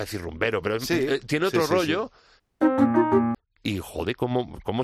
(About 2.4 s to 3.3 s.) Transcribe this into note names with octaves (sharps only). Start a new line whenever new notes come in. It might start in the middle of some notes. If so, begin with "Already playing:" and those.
C4 D#4
A#2 C#4
D#4 F4
A#2 G4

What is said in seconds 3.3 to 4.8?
Y joder, cómo, cómo